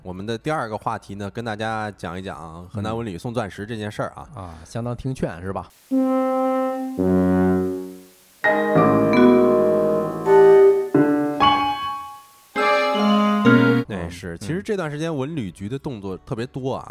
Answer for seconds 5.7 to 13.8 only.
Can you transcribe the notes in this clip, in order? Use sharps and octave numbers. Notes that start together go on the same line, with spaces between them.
C4
F#2
D#3 G#3 D#5 G#5 A#6
A1 D6
B3 F#4
G4 D5 D#5 F#5 A5
D3
G#5 C#6 F#7
C4 G#4 D5 E6
G#3 F5 F#7
B2 A#3 B3 C#4 A#4 F6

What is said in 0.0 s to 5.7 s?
我们的第二个话题呢，跟大家讲一讲河南文旅送钻石这件事儿啊。啊，相当听劝是吧？